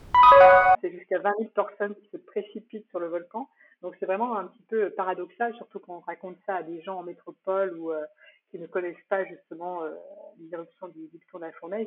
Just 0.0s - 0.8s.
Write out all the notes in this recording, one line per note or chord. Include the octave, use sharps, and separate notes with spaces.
B5
D#6
C#5
F#5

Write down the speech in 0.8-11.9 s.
C'est jusqu'à 20 000 personnes qui se précipitent sur le volcan. Donc, c'est vraiment un petit peu paradoxal, surtout quand on raconte ça à des gens en métropole ou euh, qui ne connaissent pas justement euh, les éruptions du, du de la fournaise.